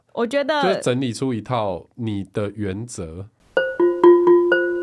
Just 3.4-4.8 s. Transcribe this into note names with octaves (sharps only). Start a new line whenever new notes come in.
C5
F4
F4
F4
C5